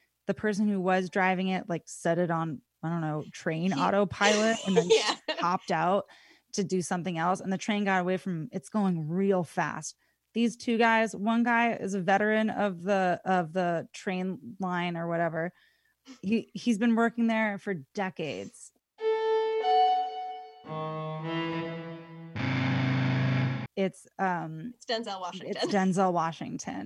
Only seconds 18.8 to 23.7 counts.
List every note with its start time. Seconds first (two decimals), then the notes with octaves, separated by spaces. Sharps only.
19.00 A4
19.62 F#5
20.65 D#3
21.21 E3
22.36 G#2 C3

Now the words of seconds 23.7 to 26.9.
It's um it's denzel washington. it's denzel washington.